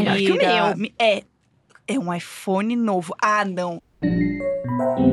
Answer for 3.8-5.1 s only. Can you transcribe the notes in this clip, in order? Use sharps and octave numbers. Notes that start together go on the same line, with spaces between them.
G1 A#2 F3 G3 D4 A#6
C7
C#5
B2 B5
C5 E5 F#5 G5 A#5
F2 D3 G3 G#3 B3 C4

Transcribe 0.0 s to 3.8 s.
Melhor que o meu. Me- É. É um iPhone novo. Ah, não.